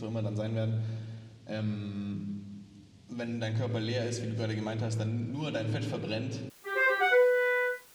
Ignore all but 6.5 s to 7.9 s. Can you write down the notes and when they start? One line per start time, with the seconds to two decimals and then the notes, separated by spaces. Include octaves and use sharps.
6.64 G4
6.76 C5
6.88 G4
7.00 F#5
7.12 B4